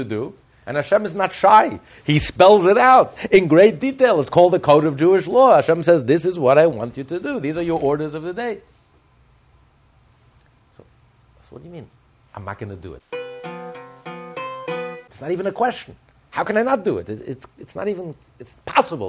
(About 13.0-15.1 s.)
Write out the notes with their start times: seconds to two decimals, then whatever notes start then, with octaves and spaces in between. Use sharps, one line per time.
13.12 C3 B4
13.44 F3 B3
13.75 C3
14.06 F3 B3
14.36 C3 C5
14.68 F3 B3 B4